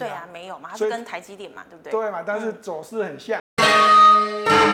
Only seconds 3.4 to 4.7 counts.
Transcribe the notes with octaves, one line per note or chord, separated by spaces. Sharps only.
G#3 D#5
G2 A4